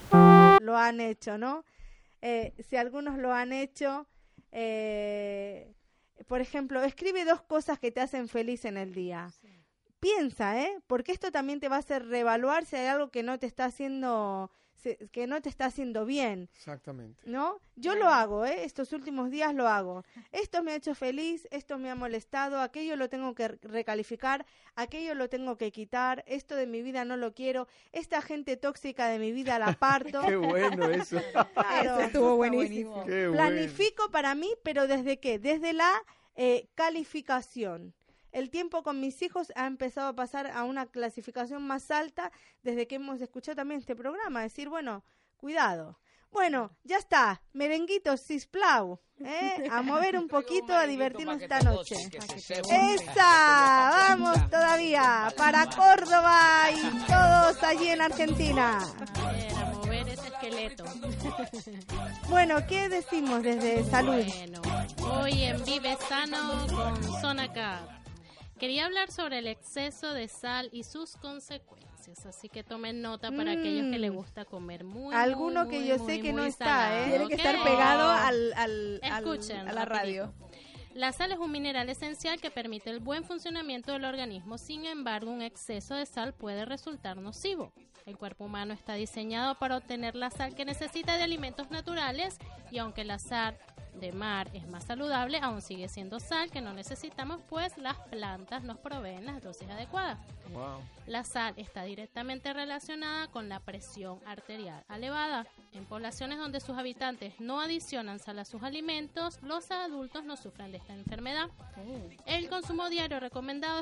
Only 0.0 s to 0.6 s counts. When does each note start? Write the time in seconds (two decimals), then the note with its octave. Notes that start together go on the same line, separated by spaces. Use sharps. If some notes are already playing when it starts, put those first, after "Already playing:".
0.13 F3 G4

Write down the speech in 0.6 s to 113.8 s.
lo han hecho, ¿no? Eh, si algunos lo han hecho, eh, por ejemplo, escribe dos cosas que te hacen feliz en el día. Piensa, ¿eh? Porque esto también te va a hacer reevaluar si hay algo que no te está haciendo, se- que no te está haciendo bien. Exactamente. ¿No? Yo lo hago, ¿eh? Estos últimos días lo hago. Esto me ha hecho feliz, esto me ha molestado, aquello lo tengo que recalificar, aquello lo tengo que quitar, esto de mi vida no lo quiero, esta gente tóxica de mi vida la parto. Qué bueno eso. Claro. Eso estuvo buenísimo. Qué bueno. Planifico para mí, pero ¿desde qué? Desde la eh, calificación. El tiempo con mis hijos ha empezado a pasar a una clasificación más alta desde que hemos escuchado también este programa. Decir, bueno, cuidado. Bueno, ya está. Merenguitos, cisplau. ¿eh? A mover un poquito, a divertirnos esta noche. ¡Esa! ¡Vamos todavía! Para Córdoba y todos allí en Argentina. A mover ese esqueleto. Bueno, ¿qué decimos desde salud? Bueno, hoy en Vive Sano con Zona K. Quería hablar sobre el exceso de sal y sus consecuencias, así que tomen nota para Mm. aquellos que les gusta comer muy Alguno muy, que yo muy, sé que muy no está, ¿eh? Tiene que ¿ok? estar pegado al, al, al- Escuchen, a la radio. La sal es un mineral esencial que permite el buen funcionamiento del organismo, sin embargo un exceso de sal puede resultar nocivo. El cuerpo humano está diseñado para obtener la sal que necesita de alimentos naturales y aunque la sal de mar es más saludable, aún sigue siendo sal que no necesitamos pues las plantas nos proveen las dosis adecuadas. La sal está directamente relacionada con la presión arterial elevada. En poblaciones donde sus habitantes no adicionan sal a sus alimentos, los adultos no sufren de esta enfermedad. El consumo diario recomendado